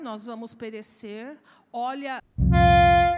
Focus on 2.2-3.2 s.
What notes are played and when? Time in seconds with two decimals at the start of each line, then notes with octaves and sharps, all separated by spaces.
2.38 C2 F2 A#2
2.51 F4